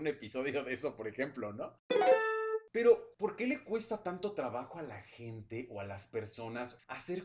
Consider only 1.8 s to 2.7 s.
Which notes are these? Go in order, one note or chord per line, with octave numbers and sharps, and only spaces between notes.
B4
G#4
F#5
C5
A4